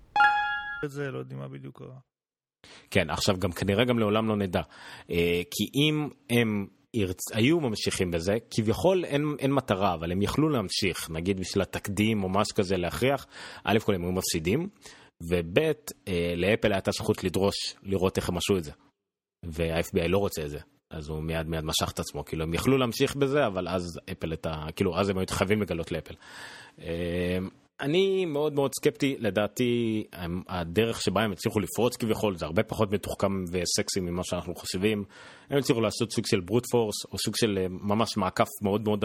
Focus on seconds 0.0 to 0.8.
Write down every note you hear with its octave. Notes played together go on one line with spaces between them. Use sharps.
G#5 F6 G#6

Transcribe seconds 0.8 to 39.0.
את זה, לא יודעים מה בדיוק קרה. כן, עכשיו גם כנראה גם לעולם לא נדע. אה, כי אם הם. היו ממשיכים בזה, כביכול אין, אין מטרה, אבל הם יכלו להמשיך, נגיד בשביל התקדים או משהו כזה להכריח, א' כל הם היו מפסידים, וב' אה, לאפל הייתה זכות לדרוש לראות איך הם עשו את זה. וה-FBI לא רוצה את זה. אז הוא מיד מיד משך את עצמו, כאילו הם יכלו להמשיך בזה, אבל אז אפל את ה... כאילו אז הם היו חייבים לגלות לאפל. אה, אני מאוד מאוד סקפטי, לדעתי הדרך שבה הם הצליחו לפרוץ כביכול זה הרבה פחות מתוחכם וסקסי ממה שאנחנו חושבים. הם הצליחו לעשות סוג של ברוט פורס או סוג של אה, ממש מעקף מאוד מאוד